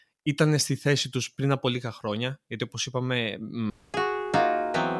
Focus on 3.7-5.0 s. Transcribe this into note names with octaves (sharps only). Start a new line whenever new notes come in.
F#4 G#4
A#3 D#4 F4 F#4
E3 F#3 B3 C4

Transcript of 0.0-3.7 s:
ήταν στη θέση τους πριν από λίγα χρόνια, γιατί όπως είπαμε